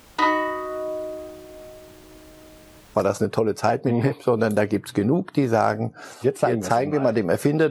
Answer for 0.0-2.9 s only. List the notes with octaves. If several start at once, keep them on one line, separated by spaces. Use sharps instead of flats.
D#4 F#4 B5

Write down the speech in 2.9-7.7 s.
war das eine tolle Zeit mit mhm. Pep, sondern da gibt's genug, die sagen, jetzt zeigen, jetzt zeigen wir mal dem Erfinder